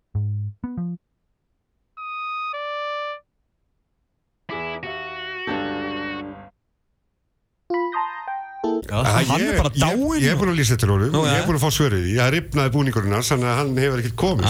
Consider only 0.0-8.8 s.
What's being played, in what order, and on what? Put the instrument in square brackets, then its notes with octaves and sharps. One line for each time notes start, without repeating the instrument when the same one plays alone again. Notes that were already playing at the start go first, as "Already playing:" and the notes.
[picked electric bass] G#2
B3
F3
[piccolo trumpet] D#6
D5
[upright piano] E2 G#4 D6 [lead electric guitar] E4
[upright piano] D#2 E5 [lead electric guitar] F#4
[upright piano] G1 C#2 G6 [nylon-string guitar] D4 G4 A4
[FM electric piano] F4 B5
A5 A#5 C6 D#6 G6 A#6
G5
A#3 E4 G#4 A4